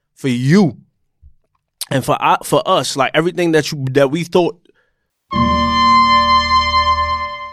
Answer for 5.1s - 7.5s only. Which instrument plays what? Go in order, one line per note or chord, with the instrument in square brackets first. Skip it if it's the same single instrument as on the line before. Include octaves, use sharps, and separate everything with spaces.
[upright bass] D#1 E4 [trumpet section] D5 C6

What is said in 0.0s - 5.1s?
for you, and for I- for us, like everything that you that we thought